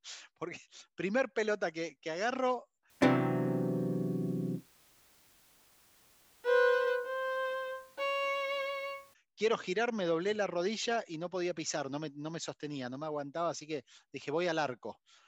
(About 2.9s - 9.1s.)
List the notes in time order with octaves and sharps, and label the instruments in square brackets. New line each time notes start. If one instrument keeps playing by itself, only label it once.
[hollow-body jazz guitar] C3 E3 F#3 B3 C4 D4
[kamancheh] B4 C5
C5
C#5